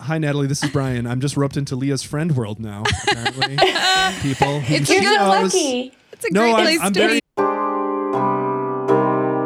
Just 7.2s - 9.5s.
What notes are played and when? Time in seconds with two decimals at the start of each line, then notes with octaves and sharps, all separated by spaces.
7.37 G#3 D4 G4 C5
8.13 C3 G3 B3
8.88 C3 D#3 G3 C4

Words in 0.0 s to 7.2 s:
Hi, Natalie. This is Brian. I'm just roped into Leah's friend world now. Apparently, people. who It's she a good so knows- lucky. It's a no, great I'm, place I'm to very be.